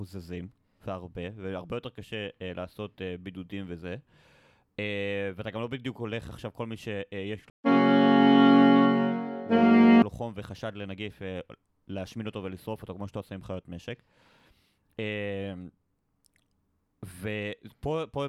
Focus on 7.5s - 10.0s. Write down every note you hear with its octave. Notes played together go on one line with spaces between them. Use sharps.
C#3 F#3 A#3 C#4
G#2 F#3 A#3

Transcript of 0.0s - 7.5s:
זזים, והרבה, והרבה יותר קשה אה, לעשות אה, בידודים וזה. אה, ואתה גם לא בדיוק הולך עכשיו, כל מי שיש